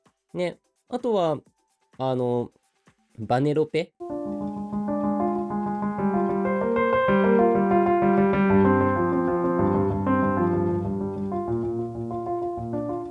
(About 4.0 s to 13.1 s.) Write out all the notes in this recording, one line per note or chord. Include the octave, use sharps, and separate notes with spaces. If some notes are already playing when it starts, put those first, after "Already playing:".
Already playing: F4
D4
G#3
G#3
G#3
G#3
D4
G#3
F4
F4
G#3
G#3
G#3
G3
F4
G3
C5
A#3
C5
C5
G3
A#3
F4
G3
F4
F4
G3
G3
G3
G2
C4
C4
F3
C4
F3
C4
G2
G2
G2
C4
G2
F3
G2
G2
G2
G3
G3
F4
A#2
A#2
F4
A#2
F4
F4
F4
A#2
D4
F4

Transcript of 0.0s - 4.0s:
ね。あとは、あの、バネロペ？